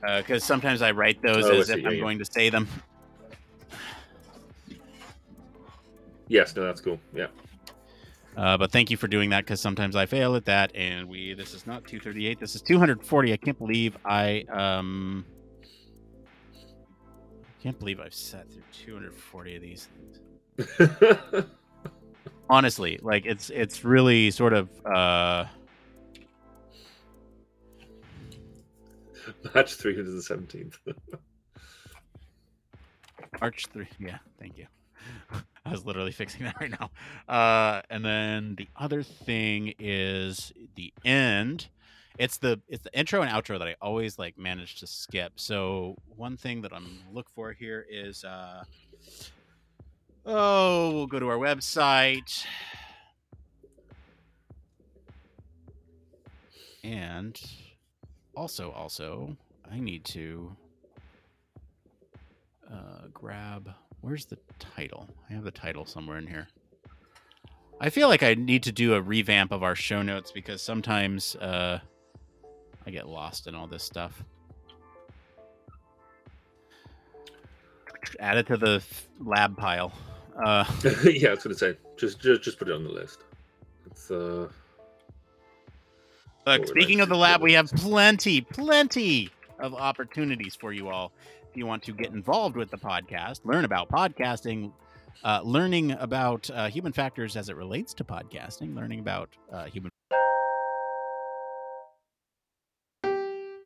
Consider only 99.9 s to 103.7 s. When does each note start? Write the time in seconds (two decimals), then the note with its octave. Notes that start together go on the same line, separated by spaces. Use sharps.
100.11 C5 D#5 G5 A#5 G6
103.04 G4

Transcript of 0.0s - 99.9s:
because sometimes I write those Oh, as if Yeah, I'm yeah. going to say them. Yes, no, that's cool. Yeah. Uh, but thank you for doing that because sometimes I fail at that, and we this is not 238. This is 240. I can't believe I um can't believe I've sat through 240 of these things. Honestly, like it's it's really sort of uh Match 317th. Arch three. Yeah, thank you. I was literally fixing that right now. Uh, and then the other thing is the end. It's the it's the intro and outro that I always like manage to skip. So one thing that I'm look for here is uh, oh, we'll go to our website. And also, also, I need to uh, grab. Where's the title? I have the title somewhere in here. I feel like I need to do a revamp of our show notes because sometimes uh, I get lost in all this stuff. Add it to the lab pile. Uh, yeah, I was to say, just, just just put it on the list. It's uh, Look, speaking of the lab, we have plenty, plenty of opportunities for you all. If you want to get involved with the podcast, learn about podcasting, uh, learning about uh, human factors as it relates to podcasting, learning about uh, human